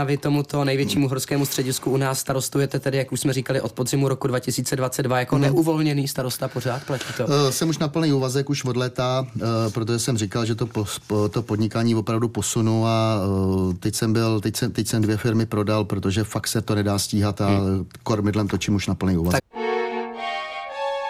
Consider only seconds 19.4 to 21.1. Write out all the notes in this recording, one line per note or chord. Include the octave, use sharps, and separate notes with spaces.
A#3 F#4 A4
D#5 F5 G5 C#6
C#5 G#5 A5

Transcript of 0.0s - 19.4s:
Vy tomuto největšímu horskému středisku u nás starostujete tedy, jak už jsme říkali, od podzimu roku 2022 jako hmm. neuvolněný starosta pořád, platí to? Uh, jsem už na plný úvazek už od léta, uh, protože jsem říkal, že to, po, to podnikání opravdu posunu a uh, teď jsem byl, teď jsem, teď jsem dvě firmy prodal, protože fakt se to nedá stíhat a hmm. kormidlem točím už na plný úvazek.